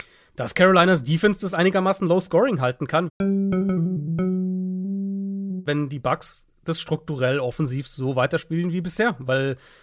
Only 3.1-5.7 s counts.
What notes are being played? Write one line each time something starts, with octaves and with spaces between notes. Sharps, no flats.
G3
F#3
G3
F#3
E3
F#3
D3
E3
F#3
G3
F#3